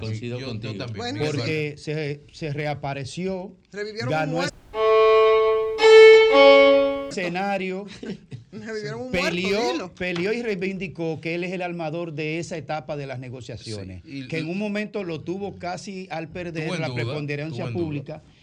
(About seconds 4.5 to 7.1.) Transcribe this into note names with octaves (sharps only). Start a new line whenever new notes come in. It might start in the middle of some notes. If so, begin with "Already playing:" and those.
A3
A4
C#4